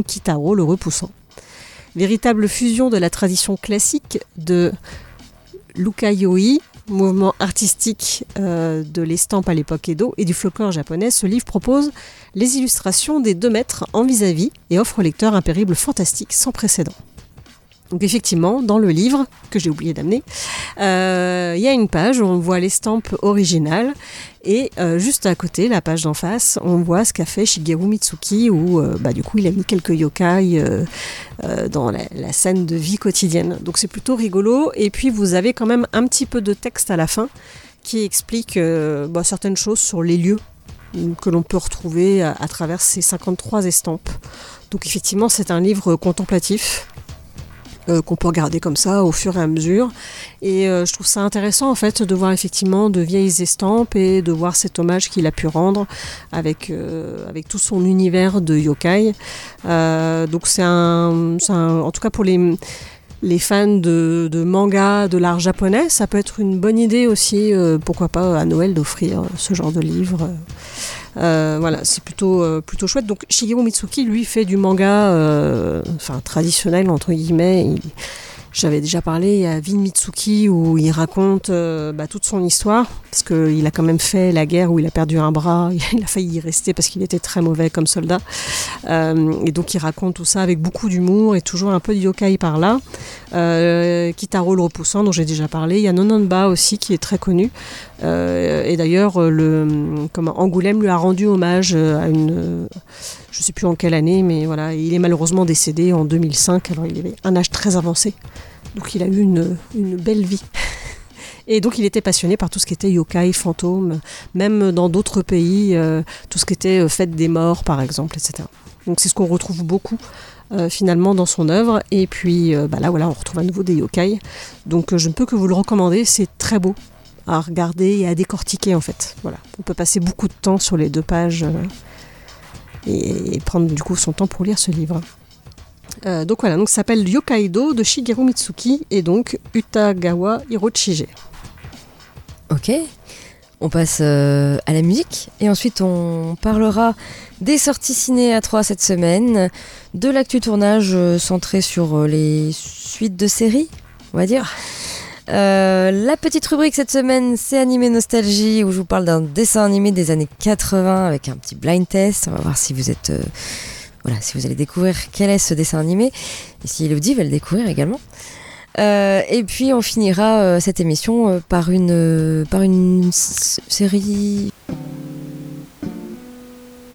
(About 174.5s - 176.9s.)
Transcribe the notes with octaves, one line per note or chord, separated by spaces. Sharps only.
D3 E3 F#3 C4
F3 A3 A#3 D4
B3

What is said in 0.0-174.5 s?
Kitaro le repoussant. Véritable fusion de la tradition classique de l'ukiyo-e, mouvement artistique euh, de l'estampe à l'époque Edo et du folklore japonais, ce livre propose les illustrations des deux maîtres en vis-à-vis et offre au lecteur un périple fantastique sans précédent. Donc effectivement, dans le livre, que j'ai oublié d'amener, euh, il y a une page où on voit l'estampe originale et euh, juste à côté, la page d'en face, on voit ce qu'a fait Shigeru Mitsuki où euh, bah, du coup il a mis quelques yokai dans la, scène de vie quotidienne. Donc c'est plutôt rigolo et puis vous avez quand même un petit peu de texte à la fin qui explique bah, certaines choses sur les lieux que l'on peut retrouver à, à travers ces 53 estampes. Donc effectivement c'est un livre contemplatif euh, qu'on peut regarder comme ça au fur et à mesure. Et euh, je trouve ça intéressant en fait de voir effectivement de vieilles estampes et de voir cet hommage qu'il a pu rendre avec, euh, avec tout son univers de yokai. Euh, donc c'est un, un- en tout cas pour les, les fans de, manga, de l'art japonais, ça peut être une bonne idée aussi, euh, pourquoi pas à Noël d'offrir ce genre de livre. Euh, voilà, c'est plutôt, euh, plutôt chouette. Donc Shigeru Mitsuki, lui, fait du manga euh, enfin, traditionnel, entre guillemets. Il- J'avais déjà parlé à Vin Mitsuki où il raconte euh, bah, toute son histoire parce qu'il a quand même fait la guerre où il a perdu un bras, il a failli y rester parce qu'il était très mauvais comme soldat. Euh, et donc il raconte tout ça avec beaucoup d'humour et toujours un peu de yokai par là. Euh, Kitaro le repoussant dont j'ai déjà parlé. Il y a Nononba aussi qui est très connu. Euh, et d'ailleurs, le Angoulême lui a rendu hommage à une, je sais plus en quelle année, mais voilà, il est malheureusement décédé en 2005. Alors il avait un âge très avancé. Donc il a eu une, belle vie. Et donc il était passionné par tout ce qui était yokai, fantômes, même dans d'autres pays, euh, tout ce qui était euh, fête des morts par exemple, etc. Donc c'est ce qu'on retrouve beaucoup euh, finalement dans son œuvre. Et puis bah là on retrouve à nouveau des yokai. Donc je ne peux que vous le recommander, c'est très beau à regarder et à décortiquer en fait. Voilà, on peut passer beaucoup de temps sur les deux pages et prendre du coup son temps pour lire ce livre. Euh, donc voilà, donc ça s'appelle Yokaido de Shigeru Mitsuki et donc Utagawa Hirochige. Ok. On passe euh, à la musique et ensuite on parlera des sorties ciné à 3 cette semaine, de l'actu tournage euh, centré sur les suites de séries, on va dire. La petite rubrique cette semaine, c'est Animé Nostalgie, où je vous parle d'un dessin animé des années 80 avec un petit blind test. On va voir si vous êtes. Voilà, si vous allez découvrir quel est ce dessin animé, et si Elodie va le découvrir également. Euh, et puis on finira euh, cette émission euh, par une par une série.